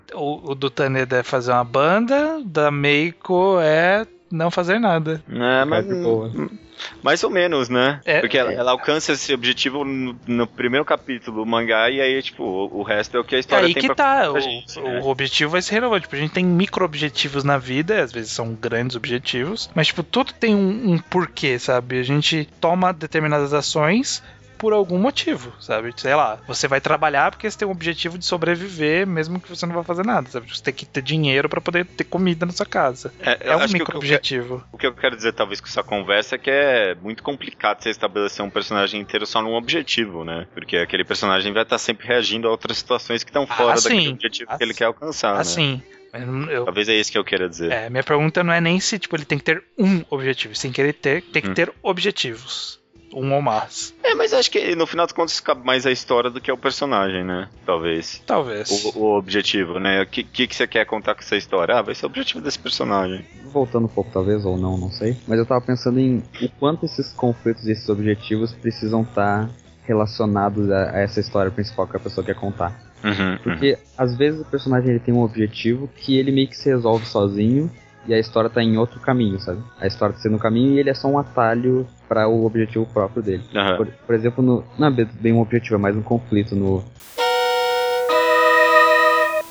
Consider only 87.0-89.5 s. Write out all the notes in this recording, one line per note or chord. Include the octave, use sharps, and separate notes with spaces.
A#4 B4 F#5
E4 D#5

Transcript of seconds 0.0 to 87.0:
O, o do Taneda é fazer uma banda, da Meiko é não fazer nada. É, mas... Boa. Mais ou menos, né? É, Porque ela, é. ela, alcança esse objetivo no, no, primeiro capítulo do mangá e aí, tipo, o, o resto é o que a história aí tem que pra tá. O, gente, né? o objetivo vai ser relevante. Tipo, a gente tem micro-objetivos na vida, às vezes são grandes objetivos, mas, tipo, tudo tem um, um porquê, sabe? A gente toma determinadas ações por algum motivo, sabe? Sei lá, você vai trabalhar porque você tem o objetivo de sobreviver, mesmo que você não vá fazer nada, sabe? Você tem que ter dinheiro para poder ter comida na sua casa. É, é um micro-objetivo. O, que eu quero dizer, talvez, com essa conversa é que é muito complicado você estabelecer um personagem inteiro só num objetivo, né? Porque aquele personagem vai estar sempre reagindo a outras situações que estão fora ah, daquele objetivo ah, que ele quer alcançar. Assim. Né? Eu, Talvez é isso que eu queira dizer. É, minha pergunta não é nem se tipo, ele tem que ter um objetivo, sem querer ter, tem que hum. ter objetivos um ou mais. É, mas acho que no final das contas cabe mais a história do que o personagem, né? Talvez. Talvez. O, o objetivo, né? O que, que, que você quer contar com essa história? Ah, vai ser o objetivo desse personagem. Voltando um pouco, talvez, ou não, não sei. Mas eu tava pensando em o quanto esses conflitos e esses objetivos precisam estar tá relacionados a, a, essa história principal que a pessoa quer contar. Uhum, Porque uhum. às vezes o personagem ele tem um objetivo que ele meio que se resolve sozinho e a história tá em outro caminho, sabe? A história tá sendo um caminho e ele é só um atalho para o objetivo próprio dele. Uhum. Por, por, exemplo, no, não é bem um objetivo, é mais um conflito no